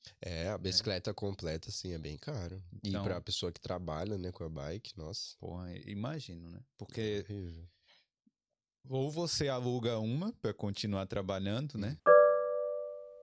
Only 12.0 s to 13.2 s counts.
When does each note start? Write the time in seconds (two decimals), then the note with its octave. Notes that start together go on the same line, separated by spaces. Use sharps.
12.06 B4 D5 D6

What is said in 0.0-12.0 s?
É, a bicicleta é. completa, assim, é bem caro. Então, e pra pessoa que trabalha, né, com a bike, nossa. Porra, imagino, né? Porque. É ou você aluga uma para continuar trabalhando, né?